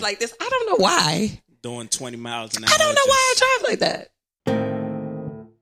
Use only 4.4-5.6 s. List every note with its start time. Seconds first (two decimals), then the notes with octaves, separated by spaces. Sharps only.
4.47 D2 A2 D#3 A#3 C4 A#4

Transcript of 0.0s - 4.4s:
like this. I don't know why. Doing twenty miles an hour. I don't know why I drive like that.